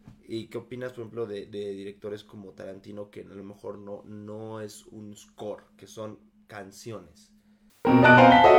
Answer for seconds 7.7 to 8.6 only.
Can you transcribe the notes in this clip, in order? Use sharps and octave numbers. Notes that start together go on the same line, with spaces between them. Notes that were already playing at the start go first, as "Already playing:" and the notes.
B2 C4 A#4
B2 D5 D#5 A5 F#6 D7
B3 C4 C5 F5 G#5 A#5
A5 B6 G7
F#4 A4 C#5 D#5 E5